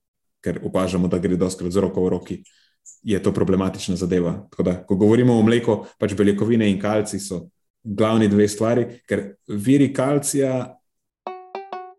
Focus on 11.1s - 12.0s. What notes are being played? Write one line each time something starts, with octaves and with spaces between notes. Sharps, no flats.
F#4
G4
F#4